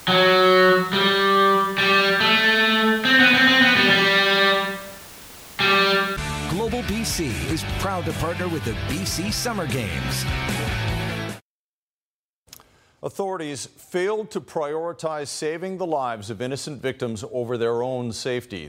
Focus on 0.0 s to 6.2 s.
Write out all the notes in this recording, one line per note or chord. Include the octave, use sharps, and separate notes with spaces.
F#3
G3
G3
A3
C4
B3
C4
C4
B3
G3
G3
G3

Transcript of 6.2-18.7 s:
Global BC is proud to partner with the BC Summer Games. Authorities failed to prioritize saving the lives of innocent victims over their own safety.